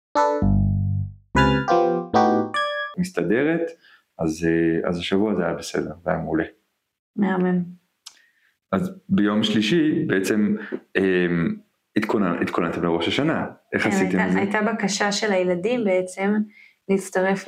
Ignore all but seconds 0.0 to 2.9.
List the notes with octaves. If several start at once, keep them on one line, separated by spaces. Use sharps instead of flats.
D4 A4 B4
G1
C#2 C3 B4 G#5 F6 A6
F3 B3 F4 G4
A2 B3 D#4 F#4 G4
D5 G#6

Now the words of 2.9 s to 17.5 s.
מסתדרת, אז, אה, אז השבוע זה היה בסדר, זה היה מעולה. מהמם. אז ביום שלישי בעצם התכוננתם לראש השנה, איך כן, עשיתם את זה? הייתה בקשה של הילדים בעצם להצטרף